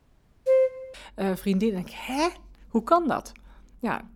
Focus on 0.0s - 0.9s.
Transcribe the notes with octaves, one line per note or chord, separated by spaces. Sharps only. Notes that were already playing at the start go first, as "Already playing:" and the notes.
C5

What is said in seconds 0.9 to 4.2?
eh, vriendin? Denk ik, hè? Hoe kan dat? Ja,